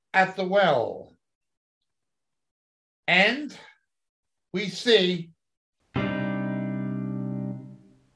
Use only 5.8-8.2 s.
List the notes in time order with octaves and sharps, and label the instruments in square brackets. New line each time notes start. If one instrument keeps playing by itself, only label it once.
[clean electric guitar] C3 G3 D4 D#4